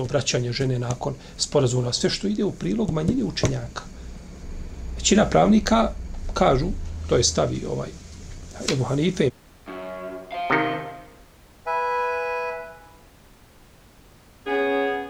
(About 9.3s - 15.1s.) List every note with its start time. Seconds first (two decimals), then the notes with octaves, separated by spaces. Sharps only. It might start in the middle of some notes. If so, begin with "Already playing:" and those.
9.68 F#2
10.32 C5 F5
10.50 C3 D#3
11.66 B4 E5 G#5
14.47 B3 C#4 G#4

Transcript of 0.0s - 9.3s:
vraćanje žene nakon sporazuma, sve što ide u prilog manjine učenjaka. Većina pravnika kažu, to je stavi ovaj Ebu Hanife i